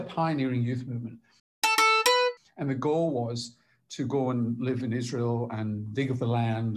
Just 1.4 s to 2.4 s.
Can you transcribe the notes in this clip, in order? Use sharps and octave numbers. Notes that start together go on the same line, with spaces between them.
A4
A4
B4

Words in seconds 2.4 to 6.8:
and the goal was to go and live in Israel and dig up the land